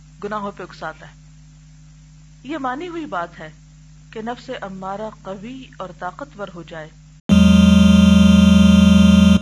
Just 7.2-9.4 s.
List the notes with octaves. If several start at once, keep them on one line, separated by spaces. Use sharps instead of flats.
E2 F#3 G#3